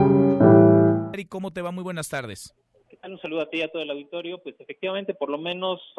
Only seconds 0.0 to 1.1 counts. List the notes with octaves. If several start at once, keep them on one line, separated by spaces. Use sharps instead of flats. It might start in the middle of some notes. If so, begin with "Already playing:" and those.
Already playing: F#2 C#3 G3 G5
A2 E3 G3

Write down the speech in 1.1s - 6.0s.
Eric, ¿cómo te va? Muy buenas tardes. ¿Qué tal? Un saludo a ti y a todo el auditorio. Pues efectivamente, por lo menos